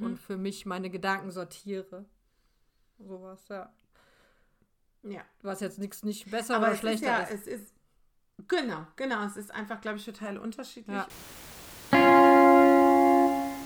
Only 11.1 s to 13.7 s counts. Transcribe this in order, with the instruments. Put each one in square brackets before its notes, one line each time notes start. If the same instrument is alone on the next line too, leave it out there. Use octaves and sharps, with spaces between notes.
[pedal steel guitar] C#4 F4